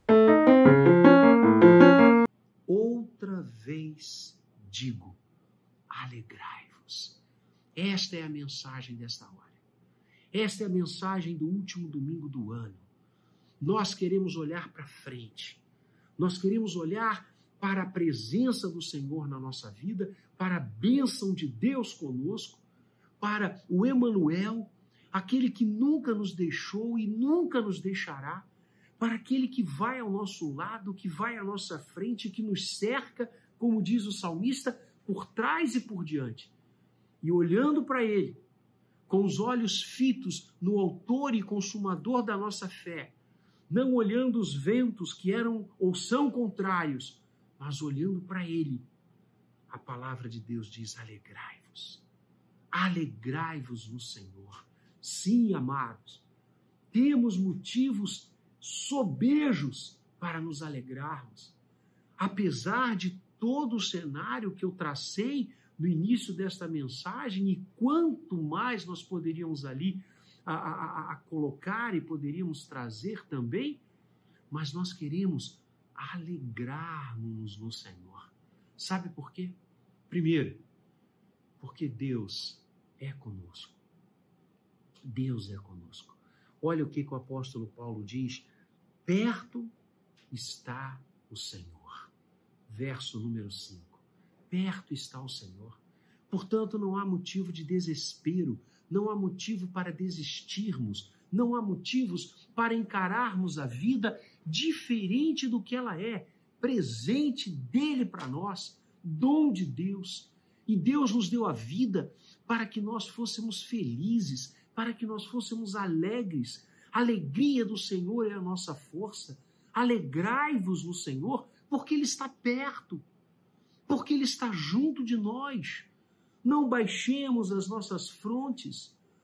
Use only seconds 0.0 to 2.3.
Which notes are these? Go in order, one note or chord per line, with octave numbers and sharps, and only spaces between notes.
A3
D#4
C4
C#3
F3
C#4
A#3
A2
F3
C#4
A#3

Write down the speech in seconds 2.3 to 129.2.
Outra vez digo: alegrai-vos. Esta é a mensagem desta hora. Esta é a mensagem do último domingo do ano. Nós queremos olhar para frente. Nós queremos olhar para a presença do Senhor na nossa vida, para a bênção de Deus conosco, para o Emanuel, aquele que nunca nos deixou e nunca nos deixará, para aquele que vai ao nosso lado, que vai à nossa frente, que nos cerca, como diz o salmista, por trás e por diante. E olhando para ele, com os olhos fitos no Autor e Consumador da nossa fé, não olhando os ventos que eram ou são contrários, mas olhando para Ele. A palavra de Deus diz: alegrai-vos, alegrai-vos no Senhor. Sim, amados, temos motivos sobejos para nos alegrarmos. Apesar de todo o cenário que eu tracei no início desta mensagem, e quanto mais nós poderíamos ali a, a, a colocar e poderíamos trazer também, mas nós queremos alegrarmos no Senhor. Sabe por quê? Primeiro, porque Deus é conosco. Deus é conosco. Olha o que, que o apóstolo Paulo diz: perto está o Senhor. Verso número 5. Perto está o Senhor. Portanto, não há motivo de desespero, não há motivo para desistirmos, não há motivos para encararmos a vida diferente do que ela é, presente dele para nós, dom de Deus. E Deus nos deu a vida para que nós fôssemos felizes, para que nós fôssemos alegres. A alegria do Senhor é a nossa força. Alegrai-vos no Senhor, porque Ele está perto, porque Ele está junto de nós. Não baixemos as nossas frontes,